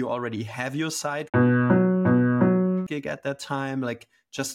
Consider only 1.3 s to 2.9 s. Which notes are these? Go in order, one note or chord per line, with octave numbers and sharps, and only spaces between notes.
B2
F#3
B2
F#3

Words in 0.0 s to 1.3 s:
you already have your side